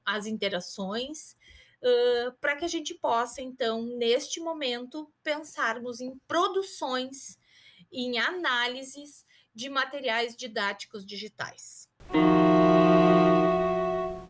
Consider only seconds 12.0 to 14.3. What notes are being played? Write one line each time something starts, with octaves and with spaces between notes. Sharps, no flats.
D#3 F3 F#4 E5